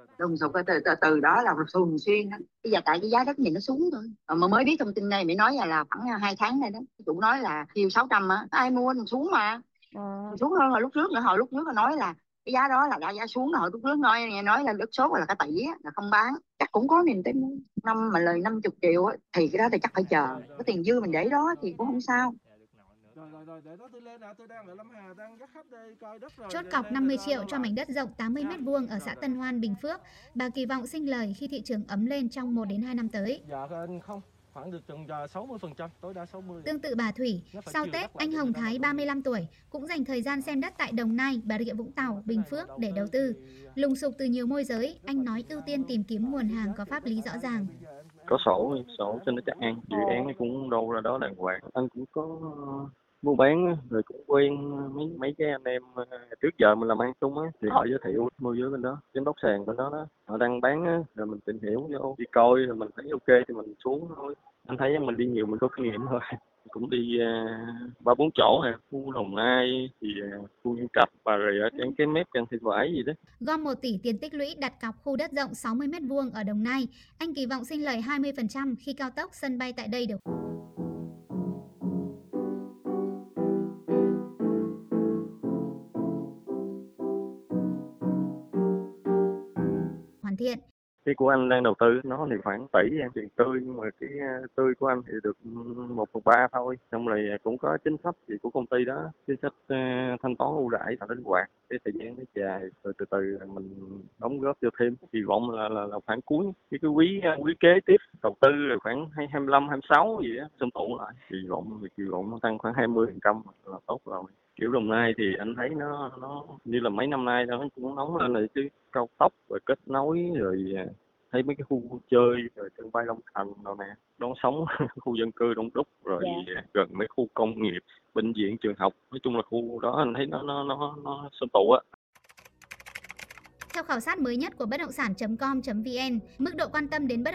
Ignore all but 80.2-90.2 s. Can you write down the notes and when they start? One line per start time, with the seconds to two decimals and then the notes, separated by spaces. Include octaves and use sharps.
80.26 E2 B2 G#3
80.77 E2 B2 G#3
81.30 F#2 C#3 F3 G#3
81.81 F#2 C#3 F3 G#3
82.33 G3 B3 D4 F#4
82.85 G3 B3 D4 F#4
83.36 E3 G3 B3
83.88 E3 G3 B3
84.40 G2 E3 A3
84.91 G2 E3 A3
85.43 C#3 F3 A3 C4 E4
85.94 C#3 F3 A3 C4 E4
86.47 G3 C4 E4 G4
86.98 G3 C4 E4 G4
87.50 C#3 F#3 B3 D#4
88.01 C#3 F#3 B3 D#4
88.53 F#3 A#3 D4 G4
89.05 F#3 A#3 D4 G4
89.56 E2 C3 D#3 G3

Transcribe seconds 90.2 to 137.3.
hoàn thiện cái của anh đang đầu tư nó thì khoảng tỷ em tiền tươi nhưng mà cái ờ, tươi của anh thì được ừ, một phần ba thôi. Xong rồi ờ, cũng có chính sách gì của công ty đó chính sách ờ, thanh toán ưu đãi và linh hoạt cái thời gian nó dài rồi từ từ mình đóng góp cho thêm. Kỳ vọng là là, là khoảng cuối cái cái quý quý kế tiếp đầu tư là khoảng hai hai mươi lăm hai mươi sáu gì đó xung tụ lại. Kỳ vọng thì kỳ vọng nó tăng khoảng hai mươi phần trăm là tốt kiểu đồng nai thì anh thấy nó nó như là mấy năm nay nó cũng nóng lên rồi chứ. Cao tốc rồi kết nối rồi à, thấy mấy cái khu vui chơi rồi sân bay Long Thành rồi nè. Đón sống khu dân cư đông đúc rồi à, gần mấy khu công nghiệp bệnh viện trường học. Nói chung là khu đó anh thấy nó nó nó nó xâm tụ á theo khảo sát mới nhất của bất động sản.com.vn, mức độ quan tâm đến bất